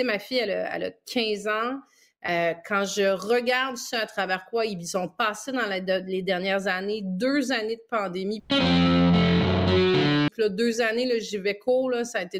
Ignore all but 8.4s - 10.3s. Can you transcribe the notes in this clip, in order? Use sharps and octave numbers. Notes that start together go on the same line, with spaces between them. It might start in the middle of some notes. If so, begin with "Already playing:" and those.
C#4
F2 C4
F2
A3
F#2
F#3
D3